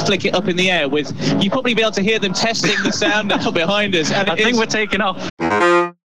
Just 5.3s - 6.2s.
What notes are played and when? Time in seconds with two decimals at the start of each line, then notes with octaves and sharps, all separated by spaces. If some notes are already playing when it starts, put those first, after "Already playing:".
5.40 E2
5.51 G#2
5.61 F3